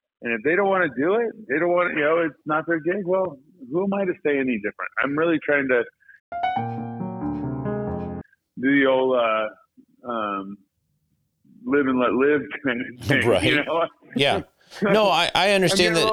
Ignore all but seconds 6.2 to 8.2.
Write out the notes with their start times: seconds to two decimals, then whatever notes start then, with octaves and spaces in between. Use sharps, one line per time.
6.32 F5
6.43 F#5
6.56 A#2 G5
6.78 A#2
7.00 F#3
7.21 D2
7.43 C3
7.65 G#3
7.87 F2